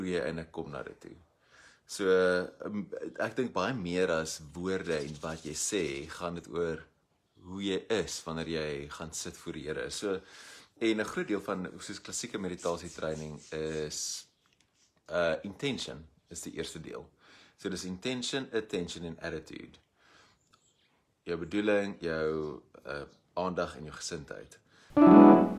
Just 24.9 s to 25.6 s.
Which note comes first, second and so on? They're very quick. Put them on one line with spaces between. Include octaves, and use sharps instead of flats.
D4 E4 F#3 G#3 B3